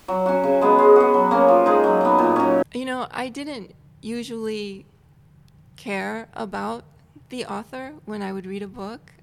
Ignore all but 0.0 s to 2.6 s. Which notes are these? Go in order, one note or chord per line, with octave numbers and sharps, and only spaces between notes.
F#3
C#4 F#4
C#3
G#3 B3
G#3
B3 F#4
F#3
A#3 C#4
F3
G#3 D#4
F#3
B3 D#4
A#2
F#3 C#4